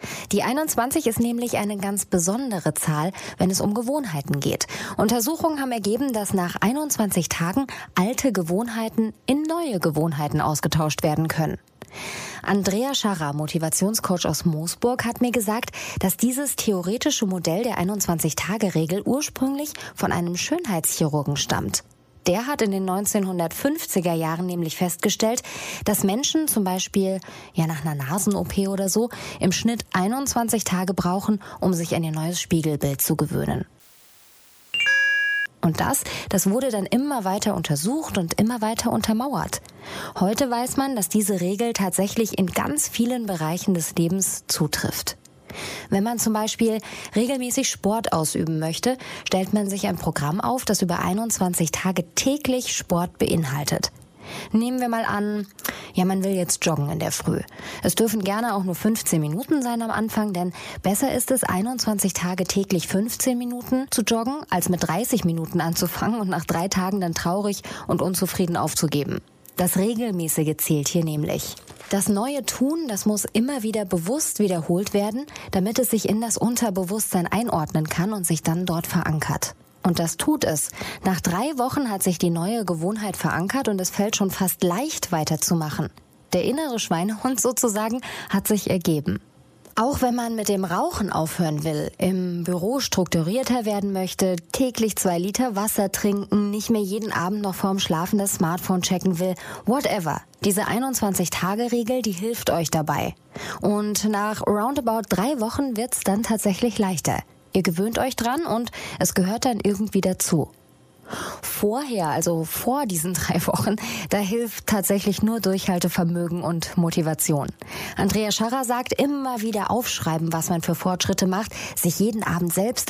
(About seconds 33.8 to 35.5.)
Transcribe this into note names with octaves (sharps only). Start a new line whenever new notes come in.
F7
D7
G#6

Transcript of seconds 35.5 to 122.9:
Und das, das wurde dann immer weiter untersucht und immer weiter untermauert. Heute weiß man, dass diese Regel tatsächlich in ganz vielen Bereichen des Lebens zutrifft. Wenn man zum Beispiel regelmäßig Sport ausüben möchte, stellt man sich ein Programm auf, das über 21 Tage täglich Sport beinhaltet. Nehmen wir mal an, ja, man will jetzt joggen in der Früh. Es dürfen gerne auch nur 15 Minuten sein am Anfang, denn besser ist es, 21 Tage täglich 15 Minuten zu joggen, als mit 30 Minuten anzufangen und nach drei Tagen dann traurig und unzufrieden aufzugeben. Das Regelmäßige zählt hier nämlich. Das neue Tun, das muss immer wieder bewusst wiederholt werden, damit es sich in das Unterbewusstsein einordnen kann und sich dann dort verankert. Und das tut es. Nach drei Wochen hat sich die neue Gewohnheit verankert und es fällt schon fast leicht weiterzumachen. Der innere Schweinehund sozusagen hat sich ergeben. Auch wenn man mit dem Rauchen aufhören will, im Büro strukturierter werden möchte, täglich zwei Liter Wasser trinken, nicht mehr jeden Abend noch vorm Schlafen das Smartphone checken will, whatever. Diese 21-Tage-Regel, die hilft euch dabei. Und nach roundabout drei Wochen wird's dann tatsächlich leichter. Ihr gewöhnt euch dran und es gehört dann irgendwie dazu. Vorher, also vor diesen drei Wochen, da hilft tatsächlich nur Durchhaltevermögen und Motivation. Andrea Scharrer sagt, immer wieder aufschreiben, was man für Fortschritte macht, sich jeden Abend selbst